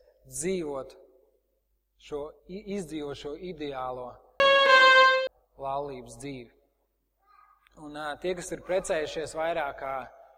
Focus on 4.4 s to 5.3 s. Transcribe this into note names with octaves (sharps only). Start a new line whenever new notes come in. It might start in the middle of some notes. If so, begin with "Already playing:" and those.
Already playing: C#5
C5